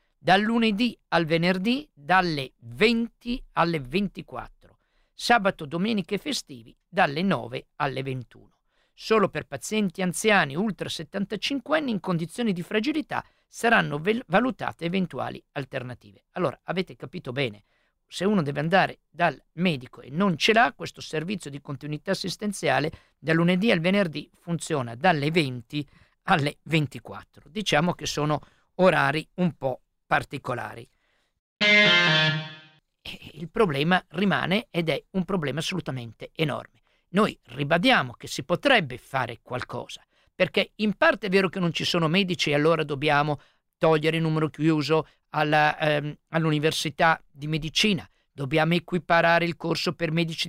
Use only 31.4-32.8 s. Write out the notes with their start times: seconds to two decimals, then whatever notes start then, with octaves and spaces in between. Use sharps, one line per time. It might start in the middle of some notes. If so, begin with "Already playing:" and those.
31.62 G#3
31.86 F3
32.07 D#3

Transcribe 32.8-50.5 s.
Il problema rimane ed è un problema assolutamente enorme. Noi ribadiamo che si potrebbe fare qualcosa, perché in parte è vero che non ci sono medici e allora dobbiamo togliere il numero chiuso alla, ehm, all'università di medicina, Dobbiamo equiparare il corso per medici